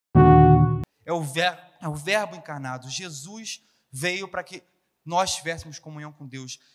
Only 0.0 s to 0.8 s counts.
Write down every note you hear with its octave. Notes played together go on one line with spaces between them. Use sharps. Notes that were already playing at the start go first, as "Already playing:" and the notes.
D#2 A#2 D3 F#4